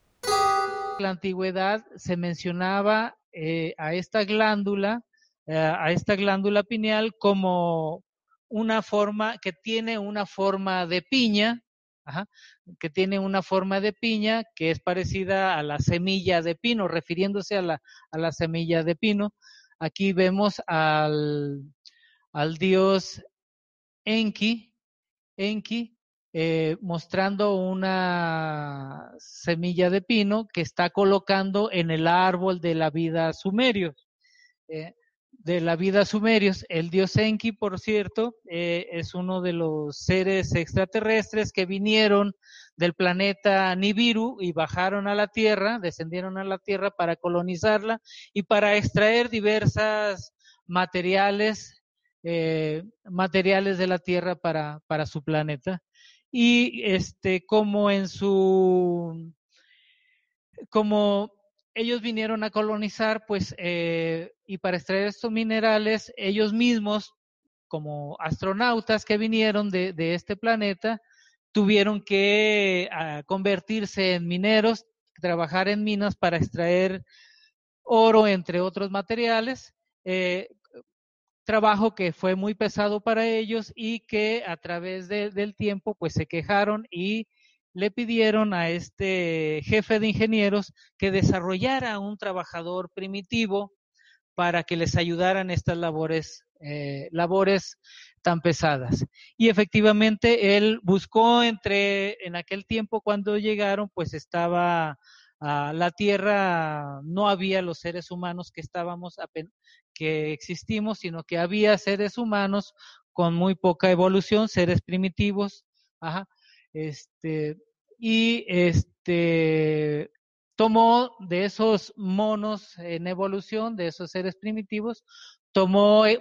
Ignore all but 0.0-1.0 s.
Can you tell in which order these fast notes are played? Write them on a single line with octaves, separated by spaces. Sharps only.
B4 G#4 G4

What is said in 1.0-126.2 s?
la antigüedad se mencionaba eh, a esta glándula, eh, a esta glándula pineal como una forma, que tiene una forma de piña, que tiene una forma de piña que es parecida a la semilla de pino, refiriéndose a la, a la semilla de pino. Aquí vemos al, al dios Enki, Enki, eh, mostrando una semilla de pino que está colocando en el árbol de la vida sumerio. Eh, de la vida sumerios. El dios Enki, por cierto, eh, es uno de los seres extraterrestres que vinieron del planeta Nibiru y bajaron a la Tierra, descendieron a la Tierra para colonizarla y para extraer diversas materiales, eh, materiales de la Tierra para, para su planeta y este como en su como ellos vinieron a colonizar pues eh, y para extraer estos minerales ellos mismos como astronautas que vinieron de, este planeta tuvieron que uh, convertirse en mineros trabajar en minas para extraer oro entre otros materiales eh, trabajo que fue muy pesado para ellos y que a través de, del tiempo pues se quejaron y le pidieron a este jefe de ingenieros que desarrollara un trabajador primitivo para que les ayudaran estas labores, eh, labores tan pesadas. Y efectivamente él buscó entre, en aquel tiempo cuando llegaron, pues estaba a la Tierra, no había los seres humanos que estábamos, que existimos, sino que había seres humanos con muy poca evolución, seres primitivos, ajá, este, y este, tomó de esos monos en evolución, de esos seres primitivos, tomó eh,